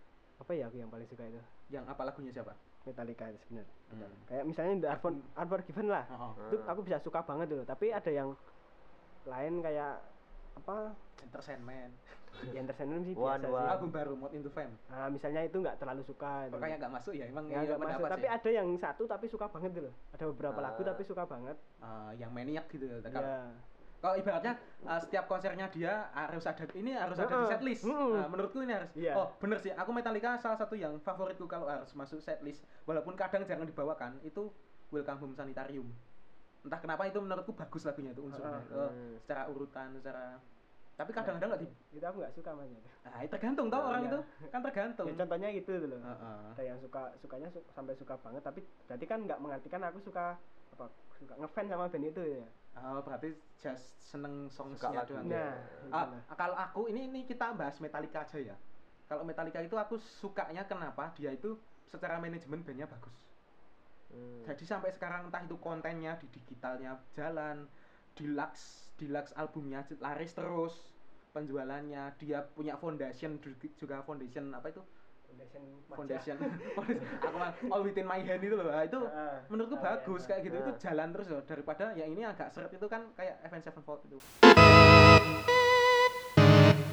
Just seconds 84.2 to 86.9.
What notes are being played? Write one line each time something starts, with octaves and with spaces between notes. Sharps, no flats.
A3 B3 C4 F4 G#4 A4
D#2 G#2 B4 E5 D#6
B4
G#2 D3 D#3